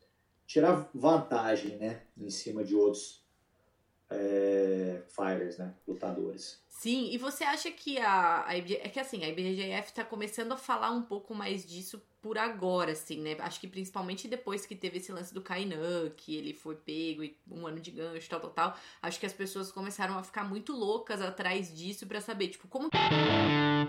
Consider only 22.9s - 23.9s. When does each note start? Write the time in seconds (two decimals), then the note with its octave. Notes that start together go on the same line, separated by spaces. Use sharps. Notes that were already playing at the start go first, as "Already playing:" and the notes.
22.94 E2 G4 G#5 A5
23.10 D#3 D#4 A4
23.28 G#2 D4 E4
23.47 D3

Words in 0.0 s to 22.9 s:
tirar vantagem, né, em cima de outros é, fighters, né, lutadores. Sim, e você acha que a, a é que assim, a IBJJF está começando a falar um pouco mais disso por agora, assim, né? Acho que principalmente depois que teve esse lance do Kainan, que ele foi pego e um ano de gancho, tal, tal, tal. Acho que as pessoas começaram a ficar muito loucas atrás disso para saber, tipo, como